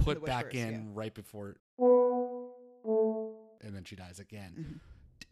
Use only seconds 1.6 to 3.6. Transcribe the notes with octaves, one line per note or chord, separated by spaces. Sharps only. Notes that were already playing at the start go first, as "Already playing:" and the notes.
B3
A3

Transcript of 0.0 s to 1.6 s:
put back Wishverse, in yeah. right before,